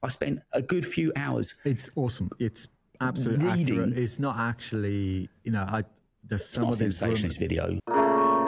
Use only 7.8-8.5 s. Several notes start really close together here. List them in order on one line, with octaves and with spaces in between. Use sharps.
A#2 A#3 C#3 A3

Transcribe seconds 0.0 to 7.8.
I spent a good few hours. It's awesome. It's absolutely Reading. accurate. It's not actually, you know, I there's some not of these sensationalist video.